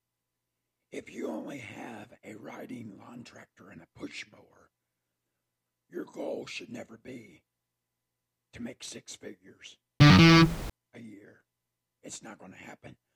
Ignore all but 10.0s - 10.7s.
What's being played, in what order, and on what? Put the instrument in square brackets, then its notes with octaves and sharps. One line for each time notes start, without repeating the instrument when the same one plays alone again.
[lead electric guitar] D3
F#2
E3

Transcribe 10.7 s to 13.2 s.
a year. It's not going to happen.